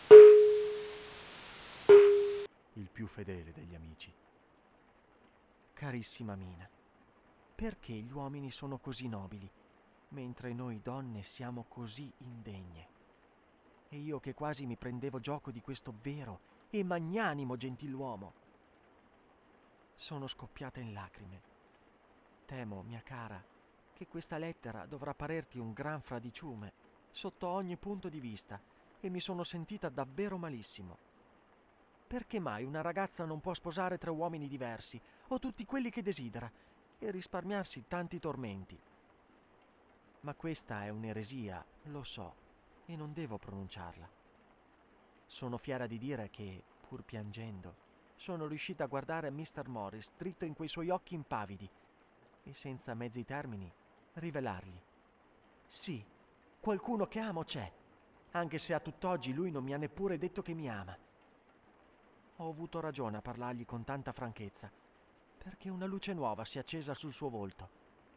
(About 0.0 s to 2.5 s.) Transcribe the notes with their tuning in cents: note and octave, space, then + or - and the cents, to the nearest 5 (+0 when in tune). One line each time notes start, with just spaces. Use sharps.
G#4 +25
G#4 -35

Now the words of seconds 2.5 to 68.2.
il più fedele degli amici. Carissima Mina, perché gli uomini sono così nobili, mentre noi donne siamo così indegne? E io che quasi mi prendevo gioco di questo vero e magnanimo gentiluomo. Sono scoppiata in lacrime. Temo, mia cara, che questa lettera dovrà parerti un gran fradiciume, sotto ogni punto di vista, e mi sono sentita davvero malissimo. Perché mai una ragazza non può sposare tre uomini diversi, o tutti quelli che desidera, e risparmiarsi tanti tormenti? Ma questa è un'eresia, lo so, e non devo pronunciarla. Sono fiera di dire che, pur piangendo, sono riuscita a guardare Mr. Morris dritto in quei suoi occhi impavidi e senza mezzi termini rivelargli. Sì, qualcuno che amo c'è, anche se a tutt'oggi lui non mi ha neppure detto che mi ama ho avuto ragione a parlargli con tanta franchezza, perché una luce nuova si è accesa sul suo volto